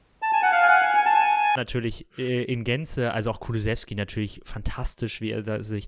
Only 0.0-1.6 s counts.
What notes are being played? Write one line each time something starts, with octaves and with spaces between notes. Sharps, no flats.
A5
G#5
F#5
F5
G#5
F#5
G#5
G#5
A5
G#5